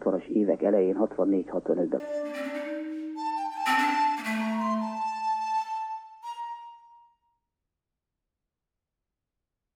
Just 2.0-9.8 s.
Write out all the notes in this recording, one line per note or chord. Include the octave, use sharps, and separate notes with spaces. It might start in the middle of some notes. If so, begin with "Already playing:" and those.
Already playing: D4 D5
A#3
C4
D4
D#4
A5
G5
G5
A5
C4
D4
A#3
A3
A#5
C6
A5
A#5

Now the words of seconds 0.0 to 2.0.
60-as évek elején 64-65-ben